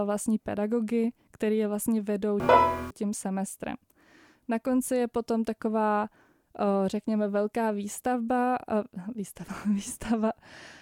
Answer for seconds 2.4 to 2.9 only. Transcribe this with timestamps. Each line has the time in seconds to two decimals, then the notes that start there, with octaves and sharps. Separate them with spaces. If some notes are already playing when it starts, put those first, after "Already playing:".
Already playing: E2 B2
2.49 B4 E5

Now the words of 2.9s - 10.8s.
tím semestrem. Na konci je potom taková, uh, řekněme, velká výstavba, uh, výstava, výstava